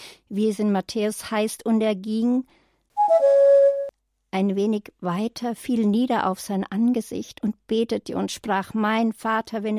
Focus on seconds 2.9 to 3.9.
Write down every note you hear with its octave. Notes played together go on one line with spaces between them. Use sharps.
G#5
E5
C#5